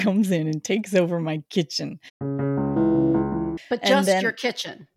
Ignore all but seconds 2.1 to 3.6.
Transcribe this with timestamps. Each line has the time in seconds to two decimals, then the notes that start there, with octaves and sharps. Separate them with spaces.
2.21 C#3
2.39 C#3
2.57 C#2
2.76 C#2 E3
2.95 C#3
3.14 C#2
3.32 E3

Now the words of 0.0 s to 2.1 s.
comes in and takes over my kitchen.